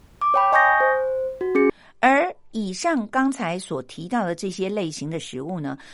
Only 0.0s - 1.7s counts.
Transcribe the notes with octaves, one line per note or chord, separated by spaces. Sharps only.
D6
C#5 G5 B5
D#5 G#5 C#6 D#6 G6 A#6
C5
F#4
C#4 G#4 C#7